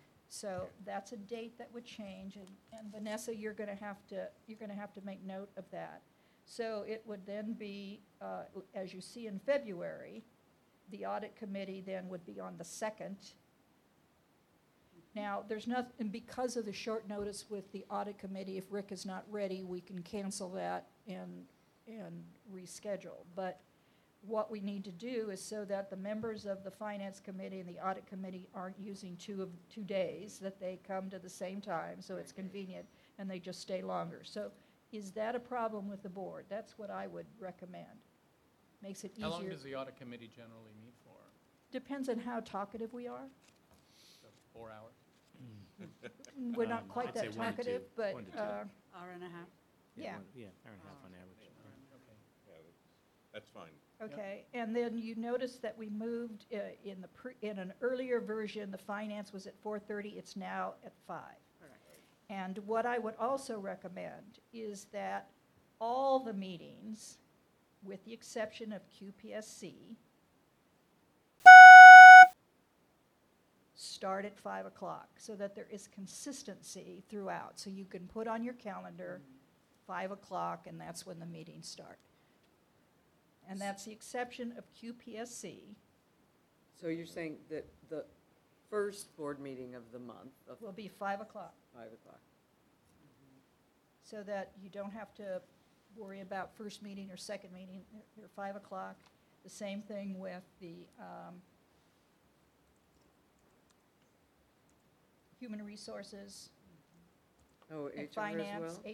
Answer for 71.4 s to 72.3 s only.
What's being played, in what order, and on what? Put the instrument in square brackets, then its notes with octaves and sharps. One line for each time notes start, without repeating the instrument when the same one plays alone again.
[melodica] F#5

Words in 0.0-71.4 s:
So that's a date that would change, and and Vanessa, you're going to have to, you're going to have to make note of that. So it would then be, uh, as you see in February, the Audit Committee then would be on the 2nd, now, there's nothing, because of the short notice with the audit committee, if Rick is not ready, we can cancel that and, and reschedule. But what we need to do is so that the members of the finance committee and the audit committee aren't using two of, two days, that they come to the same time, so it's convenient, and they just stay longer. So is that a problem with the board? That's what I would recommend. Makes it easier. How long does the audit committee generally meet for? Depends on how talkative we are. So Four hours? We're not Um, quite I'd say that one to two. talkative, but, One to two. uh, Hour and a half? Yeah. one- Yeah, hour and a half on average. Yeah, that's fine. Okay, and then you notice that we moved uh, in the, pre- in an earlier version, the finance was at 4:30, it's now at 5. And what I would also recommend is that all the meetings, with the exception of QPSC,